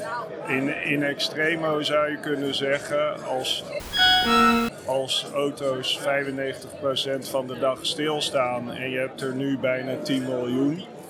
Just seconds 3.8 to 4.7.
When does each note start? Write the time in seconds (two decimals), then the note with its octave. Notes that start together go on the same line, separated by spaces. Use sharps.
3.94 F#5 G#6
4.25 A#3 E6